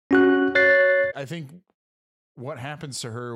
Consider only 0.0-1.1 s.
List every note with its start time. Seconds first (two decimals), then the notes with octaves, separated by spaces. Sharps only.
0.11 C#4 F#4 F#6
0.55 C#5 F#6 A6 C7